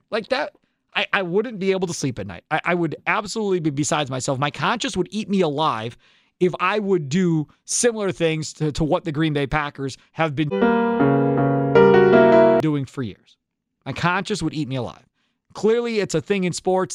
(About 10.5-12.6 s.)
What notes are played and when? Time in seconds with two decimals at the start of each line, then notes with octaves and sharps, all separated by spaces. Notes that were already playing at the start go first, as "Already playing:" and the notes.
Already playing: G3 B4
10.61 A#3
11.00 C#3
11.37 C#3
11.75 G3 A#4
11.94 F#4
12.13 A#3 E4
12.32 E4